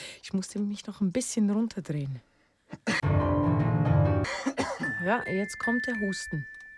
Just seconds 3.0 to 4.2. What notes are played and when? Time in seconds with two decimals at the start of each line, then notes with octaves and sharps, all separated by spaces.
3.02 G1 C2 F2 G#3 G#4 D6
3.19 G2 G4 B5 C6
3.43 D2 A#2 E3 F#3
3.59 A#1 G#3 D#4 A#5
3.85 E2 G2 A#2 D3 D#5 G#5
4.04 G3 F#4 G4